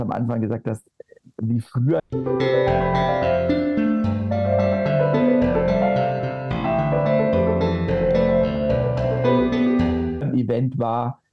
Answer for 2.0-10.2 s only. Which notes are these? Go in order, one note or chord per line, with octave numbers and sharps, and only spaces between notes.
C3 A4
G4 B4
C3 A4 C5
B4 D5
F1 E5 G5
G5 B5
C3 E5 G5
D5 F5
F2 C5 E5
D4
A3
G2
G3 D5 F5
C5 E5
D5
G3 C5 E5
C5 E5
D3 C5 E5
B4 D5
B3 A4 C5
B4 D5
F1 B4 D5
A4 C5
G3 C5 E5
D5 F5
C3
C3
A1
E5 G5
D3
B4 D5
A3 C5 E5
A4 C5
F2 G4 B4
A4
E3 A4
F1 A4 C5
A4 C5
A3 B4 D5
C5 E5
D2 C5 E5
C5 E5
B1 B4 D5
B4 D5
B1 C5 E5
A4 C5
B3 G4 B4
G4 B4
B3 A4
G4
E2